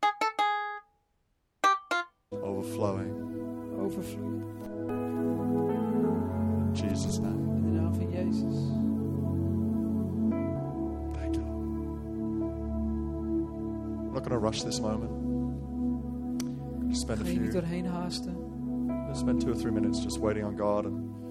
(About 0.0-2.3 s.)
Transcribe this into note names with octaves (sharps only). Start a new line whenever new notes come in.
G#4
A4
G#4
G4
F4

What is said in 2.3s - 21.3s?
Overflowing. Overvloeien. In Jesus' name. In de naam van Jezus. Thank you. I'm not going to rush this moment. Spend a je niet few, doorheen haasten. just spend two or three minutes just waiting on God and